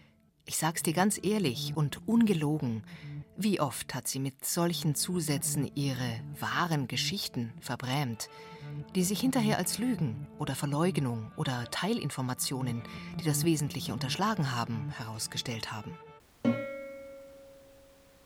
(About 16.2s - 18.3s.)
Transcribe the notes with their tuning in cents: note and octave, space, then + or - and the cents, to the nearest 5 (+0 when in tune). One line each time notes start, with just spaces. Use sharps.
C#4 -20